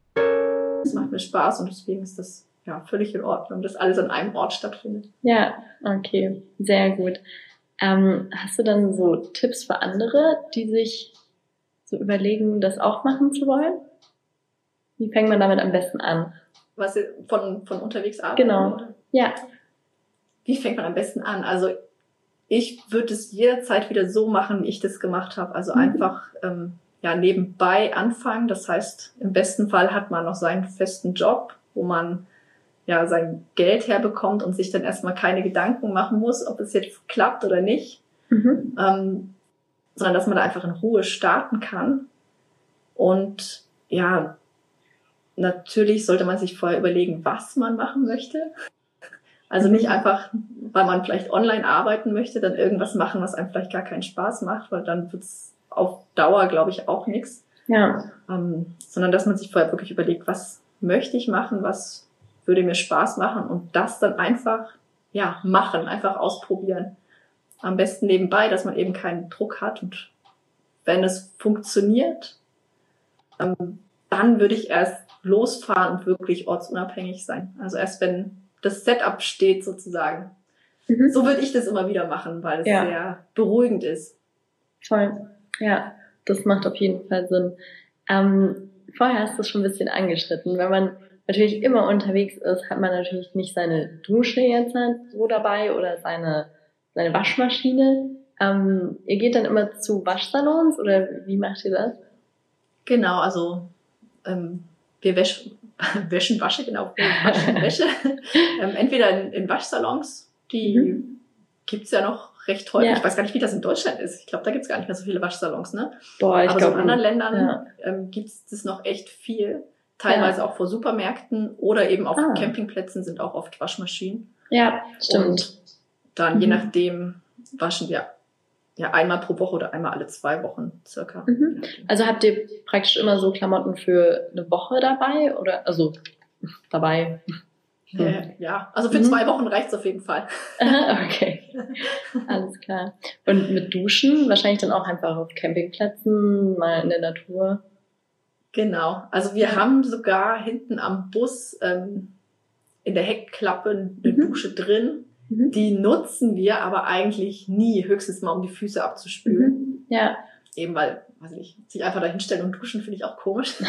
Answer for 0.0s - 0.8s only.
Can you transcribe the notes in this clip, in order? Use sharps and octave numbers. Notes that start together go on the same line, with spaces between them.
C#4 A4 A#4 C#5 D5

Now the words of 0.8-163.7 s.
es macht mir Spaß und deswegen ist das ja völlig in Ordnung, dass alles an einem Ort stattfindet. Ja, okay, sehr gut. Ähm, hast du dann so Tipps für andere, die sich so überlegen, das auch machen zu wollen? Wie fängt man damit am besten an? Was von, von unterwegs arbeiten? Genau. Oder? Ja. Wie fängt man am besten an? Also ich würde es jederzeit wieder so machen, wie ich das gemacht habe. Also Mhm. einfach ähm, ja nebenbei anfangen. Das heißt, im besten Fall hat man noch seinen festen Job, wo man ja sein Geld herbekommt und sich dann erstmal keine Gedanken machen muss, ob es jetzt klappt oder nicht, Mhm. ähm, sondern dass man da einfach in Ruhe starten kann. Und ja, natürlich sollte man sich vorher überlegen, was man machen möchte. Also nicht einfach, weil man vielleicht online arbeiten möchte, dann irgendwas machen, was einem vielleicht gar keinen Spaß macht, weil dann wird's auf Dauer, glaube ich, auch nichts. Ja. Ähm, sondern dass man sich vorher wirklich überlegt, was möchte ich machen, was würde mir Spaß machen und das dann einfach, ja, machen, einfach ausprobieren. Am besten nebenbei, dass man eben keinen Druck hat und wenn es funktioniert, ähm, dann würde ich erst losfahren und wirklich ortsunabhängig sein. Also erst wenn das Setup steht sozusagen. Mhm. So würde ich das immer wieder machen, weil es Ja. sehr beruhigend ist. Voll. Ja, das macht auf jeden Fall Sinn. Ähm, vorher hast du es schon ein bisschen angeschnitten. Wenn man natürlich immer unterwegs ist, hat man natürlich nicht seine Dusche jetzt halt so dabei oder seine, seine Waschmaschine. Ähm, ihr geht dann immer zu Waschsalons oder wie macht ihr das? Genau, also ähm, wir wäsch, wäschen Wasche, genau, wir waschen Wäsche. ähm, entweder in, in Waschsalons, die Mhm. gibt's ja noch recht häufig. Ja. Ich weiß gar nicht, wie das in Deutschland ist. Ich glaube, da gibt's gar nicht mehr so viele Waschsalons, ne? Boah, ich Aber so glaube, in anderen Ländern ja. ähm, gibt's das noch echt viel. Teilweise auch vor Supermärkten oder eben auf Ah. Campingplätzen sind auch oft Waschmaschinen. ja, stimmt. Und dann, je Mhm. nachdem, waschen wir ja einmal pro Woche oder einmal alle zwei Wochen circa. Mhm. Also habt ihr praktisch immer so Klamotten für eine Woche dabei oder also dabei? Äh, ja, also für Mhm. zwei Wochen reicht's auf jeden Fall. okay, alles klar. Und mit Duschen wahrscheinlich dann auch einfach auf Campingplätzen, mal in der Natur. Genau. Also wir Ja. haben sogar hinten am Bus ähm, in der Heckklappe eine Mhm. Dusche drin. Mhm. Die nutzen wir aber eigentlich nie, höchstens mal um die Füße abzuspülen. Mhm. Ja, Eben weil, weiß ich nicht, sich einfach da hinstellen und duschen finde ich auch komisch.